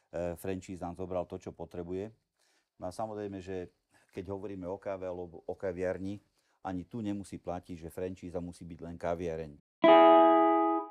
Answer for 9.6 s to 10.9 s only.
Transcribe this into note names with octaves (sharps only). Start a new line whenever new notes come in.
E4 G#4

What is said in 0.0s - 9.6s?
franchise nám zobral to, čo potrebuje. No a samozrejme, že keď hovoríme o káve alebo o kaviarni, ani tu nemusí platiť, že franchise musí byť len kaviareň,